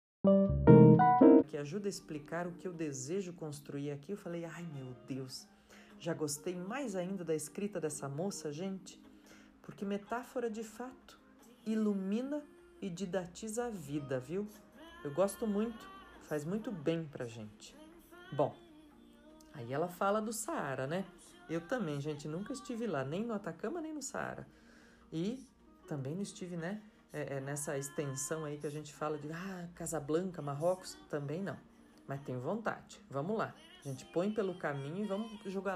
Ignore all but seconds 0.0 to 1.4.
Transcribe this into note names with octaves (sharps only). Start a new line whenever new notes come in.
G3 D5
C#2
C3 E3 G#3 A3 D#4 A#4
F#5 B5
C4 C#4 D#4 E4 A#4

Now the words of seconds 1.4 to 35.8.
que ajuda a explicar o que eu desejo construir aqui", eu falei: "Ai, meu Deus. Já gostei mais ainda da escrita dessa moça, gente, porque metáfora de fato ilumina e didatiza a vida, viu? Eu gosto muito, faz muito bem pra gente. Bom, aí ela fala do Saara, né? Eu também, gente, nunca estive lá, nem no Atacama, nem no Saara. E também não estive, né? É, é nessa extensão aí que a gente fala de ah, Casablanca, Marrocos, também não. Mas tenho vontade. Vamos lá. A gente põe pelo caminho e vamos jogar